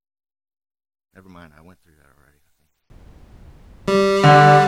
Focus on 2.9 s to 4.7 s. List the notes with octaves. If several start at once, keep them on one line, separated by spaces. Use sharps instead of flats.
G3
D3